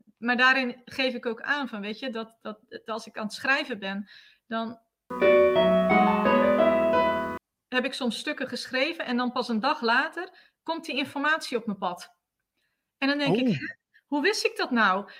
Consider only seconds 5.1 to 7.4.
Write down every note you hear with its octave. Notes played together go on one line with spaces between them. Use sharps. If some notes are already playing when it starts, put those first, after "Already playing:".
Already playing: F#3 B3
F#4 D5
F#3 E5
G#3 F#5
A5
B3 C#5
D5
E4 E5
B4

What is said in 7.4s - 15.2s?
heb ik soms stukken geschreven en dan pas een dag later komt die informatie op mijn pad. En dan denk ik, oh hoe wist ik dat nou?